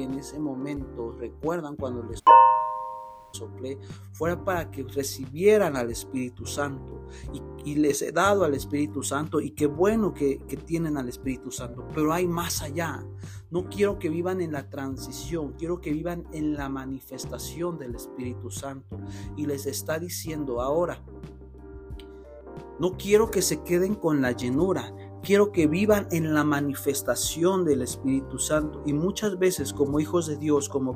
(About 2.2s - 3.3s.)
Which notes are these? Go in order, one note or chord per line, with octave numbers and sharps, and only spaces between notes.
C5 D#5 A#5 C6